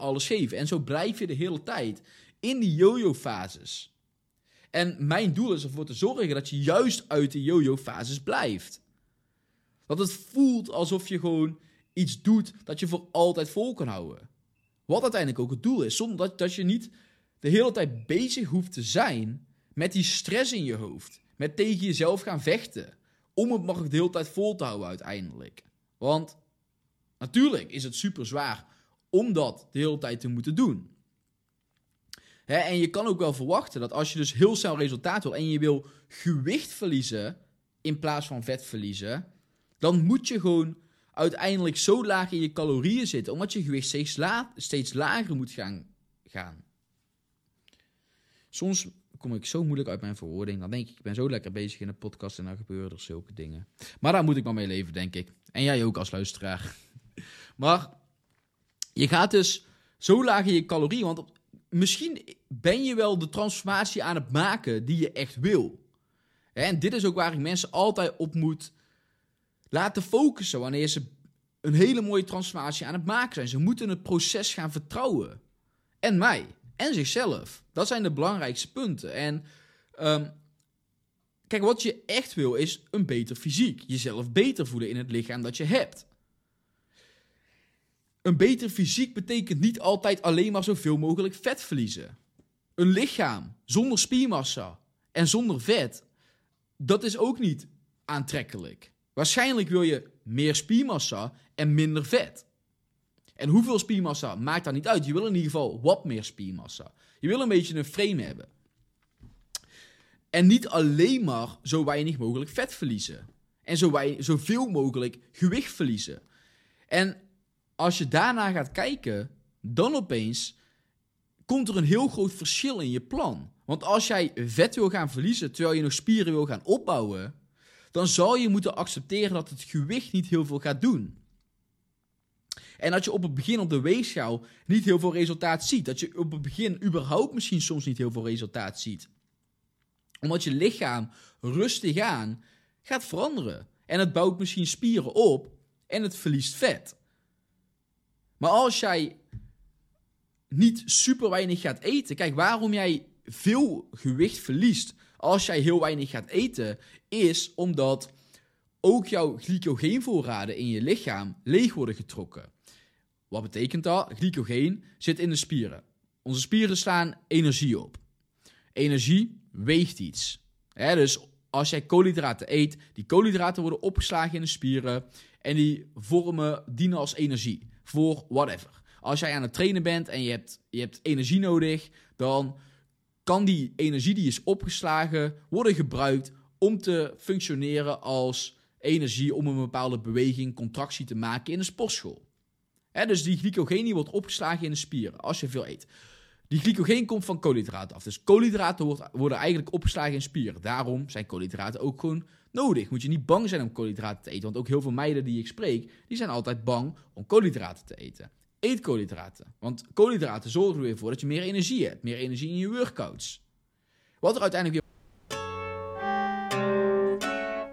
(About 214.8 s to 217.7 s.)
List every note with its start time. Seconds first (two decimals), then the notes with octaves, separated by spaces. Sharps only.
215.31 F#2 A4 C#5
215.97 G#3 G4
216.51 C3 G3 G#3
217.21 A3 C#4 F#4 E5